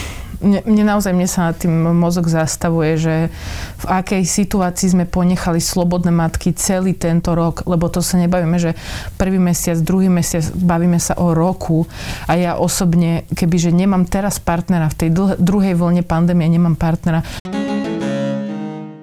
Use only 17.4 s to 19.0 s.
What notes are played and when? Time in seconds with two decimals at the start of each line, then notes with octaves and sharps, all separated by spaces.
17.45 F#3
17.53 G#3 C#4
17.68 G#3 C#4
17.84 E3 A3
18.00 C#3 G#3
18.48 D#3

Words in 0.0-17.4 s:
mne, mne naozaj, mne sa tým mozog zastavuje, že v akej situácii sme ponechali slobodné matky celý tento rok, lebo to sa nebavíme, že prvý mesiac, druhý mesiac, bavíme sa o roku a ja osobne, kebyže nemám teraz partnera v tej dl- druhej vlne pandémie, nemám partnera,